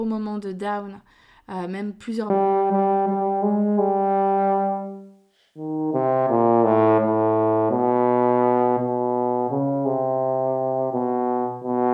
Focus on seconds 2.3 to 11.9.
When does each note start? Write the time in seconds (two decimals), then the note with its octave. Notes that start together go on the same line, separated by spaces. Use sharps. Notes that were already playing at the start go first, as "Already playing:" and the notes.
Already playing: G3
2.72 G3
3.08 G3
3.43 G#3
3.78 G3
5.57 D#3
5.94 C3
6.29 A#2
6.64 A2
7.01 A2
7.71 B2
8.79 B2
9.50 C#3
9.85 C3
10.92 B2
11.64 B2